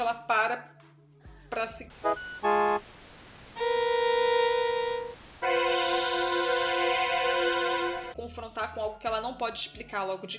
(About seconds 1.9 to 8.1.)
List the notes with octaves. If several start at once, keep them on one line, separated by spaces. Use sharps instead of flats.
E4 G#4 B4 D#5
F#6
G#3 F4 G#4 G#5 A5 C#6
A#4 B4
F4 B4 C5 F#5